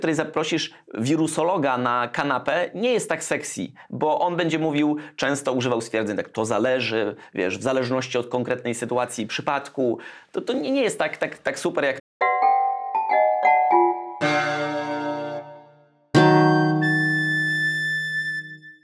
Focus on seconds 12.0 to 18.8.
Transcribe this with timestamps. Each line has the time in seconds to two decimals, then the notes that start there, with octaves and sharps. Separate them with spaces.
12.21 B4 D5 E5 F#5 C6
12.42 A4 G5
12.95 A5
13.09 D#5 F#5 G#5
13.43 D5 F#5 A5
13.71 F4 G#5
14.21 A#2 D3
16.15 D#3 F#3 A5 G6
16.82 A6